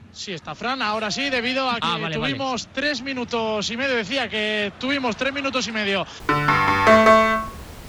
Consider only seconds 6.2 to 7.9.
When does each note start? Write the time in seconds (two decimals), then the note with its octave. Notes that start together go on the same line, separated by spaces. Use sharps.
6.29 D3
6.48 G2
6.68 G2
6.87 A3
7.06 A3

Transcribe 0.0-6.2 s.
Sí, está Fran, ahora sí, debido a ah, que tuvimos tres minutos y medio, decía que tuvimos tres minutos y medio